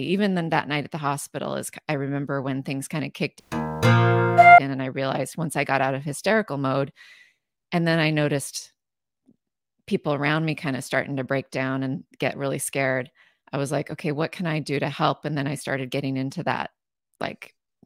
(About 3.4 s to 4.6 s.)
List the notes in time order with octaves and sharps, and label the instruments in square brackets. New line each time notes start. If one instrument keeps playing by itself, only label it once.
[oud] D#2
A#2 F3
[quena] F5